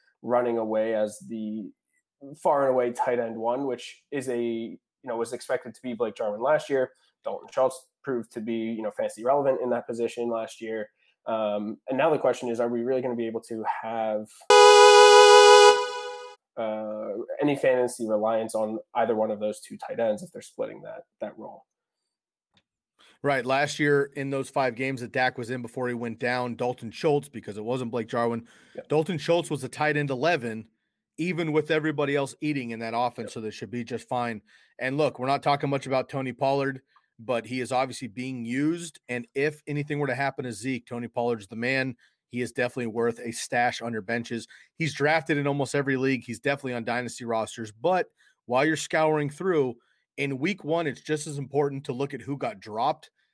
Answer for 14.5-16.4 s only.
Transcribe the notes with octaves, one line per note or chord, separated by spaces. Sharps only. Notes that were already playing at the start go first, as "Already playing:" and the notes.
Already playing: G#4 B4